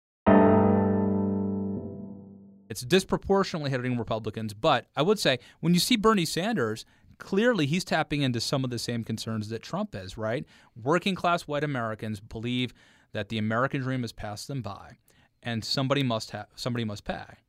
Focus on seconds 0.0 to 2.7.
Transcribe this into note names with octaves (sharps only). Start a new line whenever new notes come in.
G2 A3 D#5 A#5